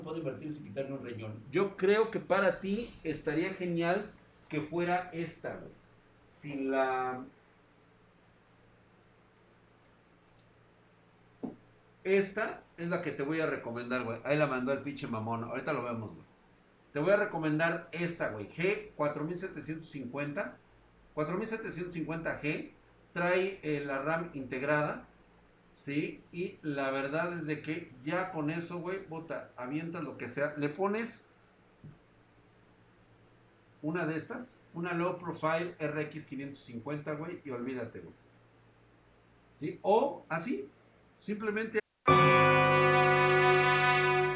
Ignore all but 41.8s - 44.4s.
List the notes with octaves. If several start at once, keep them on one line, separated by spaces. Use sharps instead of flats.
G1 B3 C4 F#4 D6